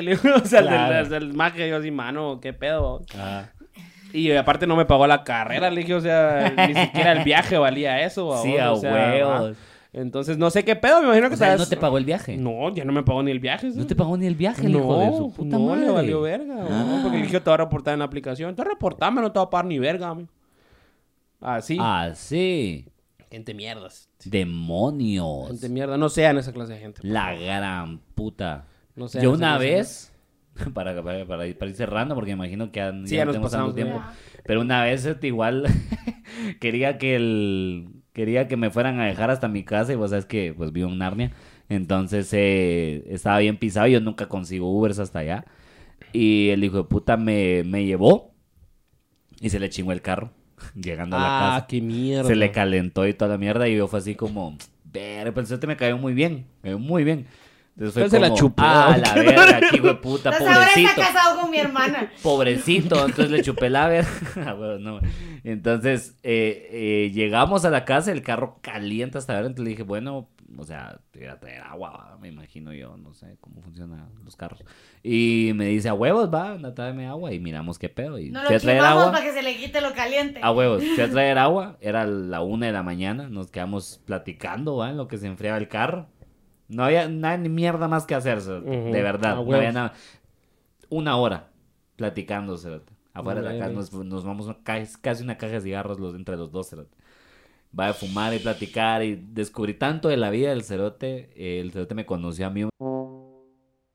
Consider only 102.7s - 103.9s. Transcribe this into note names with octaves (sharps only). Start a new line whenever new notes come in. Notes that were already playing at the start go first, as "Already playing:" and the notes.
C3